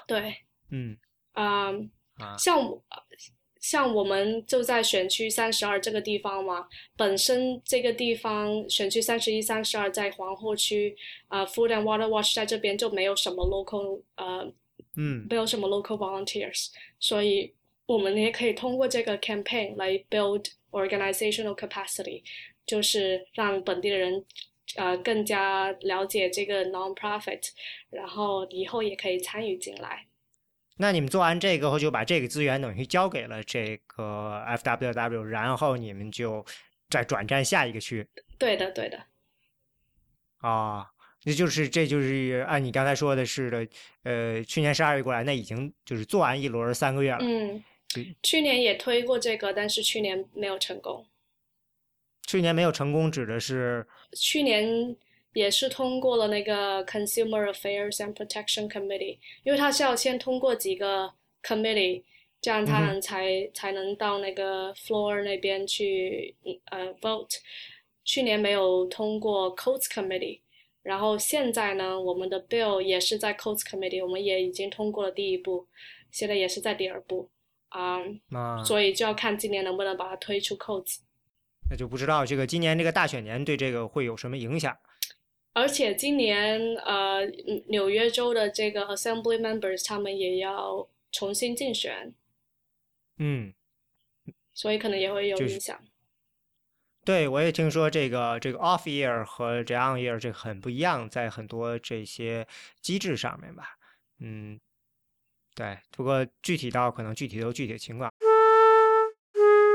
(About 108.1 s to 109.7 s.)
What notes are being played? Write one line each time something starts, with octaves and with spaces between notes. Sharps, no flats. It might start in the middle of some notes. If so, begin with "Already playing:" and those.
A4
G#4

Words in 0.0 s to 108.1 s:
对。嗯。啊。像像我们就在选区三十二这个地方嘛，本身这个地方选区三十一、三十二在皇后区，啊，Food and Water Watch 在这边就没有什么 local，呃。嗯，没有什么 local volunteers，所以 我们也可以通过这个 campaign 来 build organizational capacity，就是让本地的人 呃更加了解这个 non-profit，然后以后也可以参与进来。那你们做完这个后，就把这个资源等于交给了这个 FWW，然后你们就 再转战下一个区。对的，对的。啊。那就是，这就是按你刚才说的是的，呃，去年十二月过来，那已经就是做完一轮三个月了。嗯，去年也推过这个，但是去年没有成功。去年没有成功指的是？去年 也是通过了那个 Consumer Affairs and Protection Committee，因为它是要先通过几个 committee，这样他们才才能到那个 floor 那边去呃 vote。去年没有通过 Codes Committee。然后现在呢，我们的 bill 也是在 Codes Committee，我们也已经通过了第一步，现在也是在第二步啊，所以就要看今年能不能把它推出 Codes。那就不知道这个今年这个大选年对这个会有什么影响。而且今年呃，纽约州的这个 Assembly Members 他们也要重新竞选，嗯，所以可能也会有影响。对，我也听说这个这个 off year 和这 on year 这很不一样，在很多这些 机制上面吧，嗯，对，不过具体到可能具体都有具体的情况。